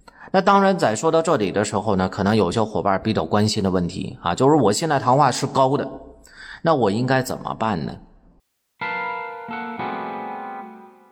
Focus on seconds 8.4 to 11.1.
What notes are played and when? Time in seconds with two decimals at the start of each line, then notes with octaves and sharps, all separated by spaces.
8.81 A#4 B4 F5 A5 B5
9.48 A#3 A4 F#5
9.79 G3 A3 B3 C4 F#4 G#4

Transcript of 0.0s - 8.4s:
那当然，在说到这里的时候呢，可能有些伙伴比较关心的问题啊，就是我现在糖化是高的，那我应该怎么办呢？